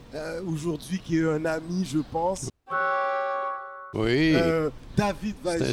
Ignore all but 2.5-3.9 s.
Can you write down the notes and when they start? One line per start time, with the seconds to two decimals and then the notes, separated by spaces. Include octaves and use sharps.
2.70 G4 C#5 C#6 E6 F#6